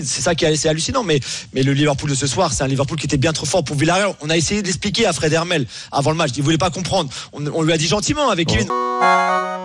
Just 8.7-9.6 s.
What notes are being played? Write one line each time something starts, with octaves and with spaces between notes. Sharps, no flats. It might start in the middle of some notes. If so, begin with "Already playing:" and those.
Already playing: B3 F#4
F#3 F5 G#5
G#5
D#5 F#5
F#3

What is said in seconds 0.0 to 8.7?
C'est ça qui est assez hallucinant. Mais, mais le Liverpool de ce soir, c'est un Liverpool qui était bien trop fort pour Villarreal. On a essayé d'expliquer à Fred Hermel avant le match. Il voulait pas comprendre. On, on lui a dit gentiment avec Kevin.